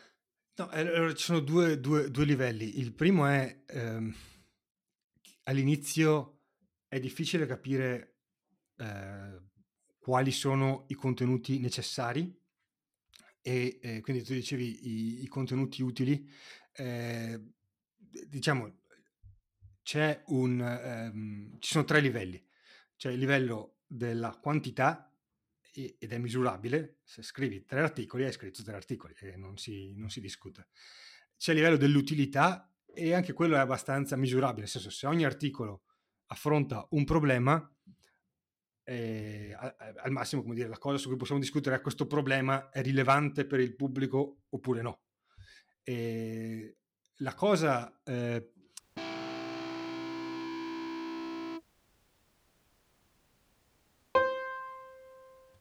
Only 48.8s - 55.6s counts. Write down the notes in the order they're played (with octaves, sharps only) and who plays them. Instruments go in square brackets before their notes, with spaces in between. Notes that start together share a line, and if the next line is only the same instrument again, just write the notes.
[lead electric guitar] E4 G4
[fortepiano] C5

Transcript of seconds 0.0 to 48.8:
No, allora, ci sono due, due, due, livelli. Il primo è ehm, all'inizio è difficile capire eh, quali sono i contenuti necessari e eh, quindi tu dicevi i, i contenuti utili. Eh, diciamo, c'è un, ehm, ci sono tre livelli. C'è il livello della quantità ed è misurabile. Se scrivi tre articoli, hai scritto tre articoli e non si, non si discute. C'è il livello dell'utilità e anche quello è abbastanza misurabile, nel senso se ogni articolo affronta un problema, eh, al massimo, come dire, la cosa su cui possiamo discutere è questo problema è rilevante per il pubblico oppure no. E la cosa eh,